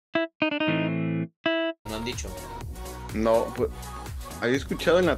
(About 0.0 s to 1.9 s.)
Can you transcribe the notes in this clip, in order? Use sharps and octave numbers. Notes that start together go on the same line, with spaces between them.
E4
D#4
D4
D#4
A2 E3 A3 C4
E4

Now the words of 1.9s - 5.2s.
No han dicho. No, pues. Había escuchado en la